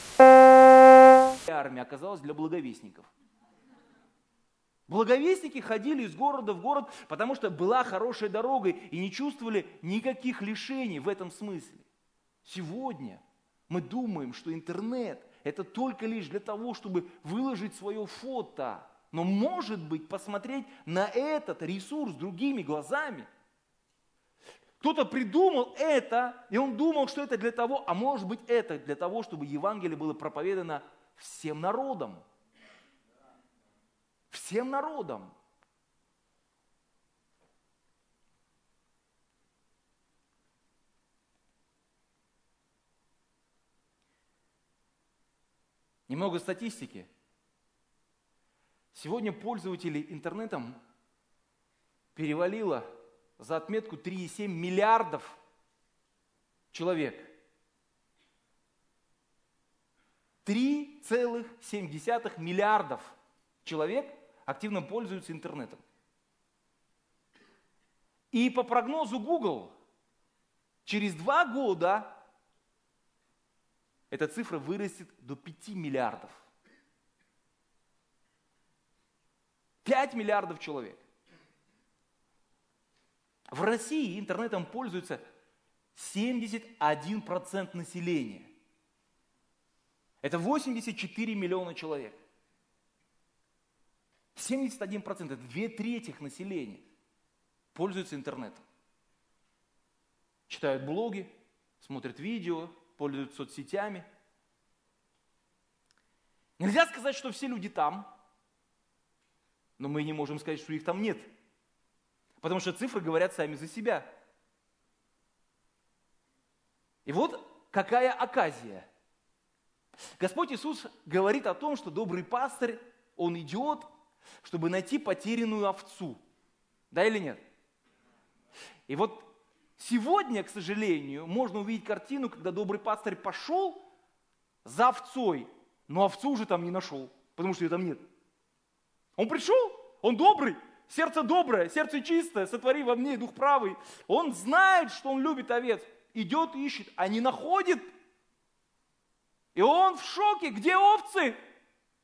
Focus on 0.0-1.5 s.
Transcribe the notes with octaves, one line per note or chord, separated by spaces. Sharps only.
C4